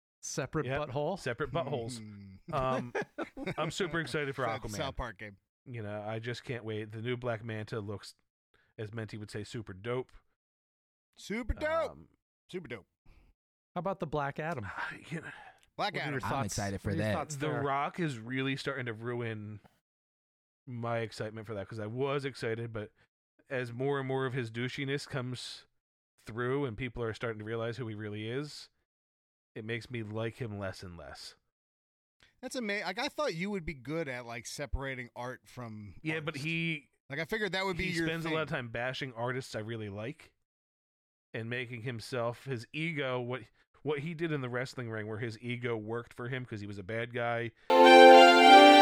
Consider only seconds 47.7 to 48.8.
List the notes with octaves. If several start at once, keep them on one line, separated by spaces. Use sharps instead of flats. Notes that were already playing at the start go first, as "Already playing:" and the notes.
Already playing: C4 F4 A4
G5
F5
D4 G4 G5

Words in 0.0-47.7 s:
Separate Yep. butthole. separate buttholes. Hmm. Um, I'm super excited for Aquaman. South Park game. you know, I just can't wait. The new Black Manta looks, as Menti would say, super dope. Super dope. Um, Super dope. How about the Black Adam? you know, Black What are Adam. your I'm thoughts- excited for what are your that. thoughts the there? Rock is really starting to ruin my excitement for that because I was excited, but as more and more of his douchiness comes through and people are starting to realize who he really is, it makes me like him less and less. That's amazing. Like I thought you would be good at like separating art from. Yeah, but artist. he like I figured that would be he your. spends thing. a lot of time bashing artists I really like and making himself his ego what what he did in the wrestling ring where his ego worked for him because he was a bad guy